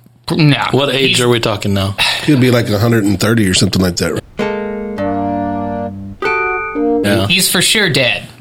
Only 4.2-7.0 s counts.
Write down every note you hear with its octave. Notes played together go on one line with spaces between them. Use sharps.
G#3 A#3 A4
G2 A#3 D4
F#4 G4 A4 D#6 F#6 D7
A#3 D4 A#4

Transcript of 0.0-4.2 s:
No. What age he's, are we talking now? He'd be like 130 or something like that, right?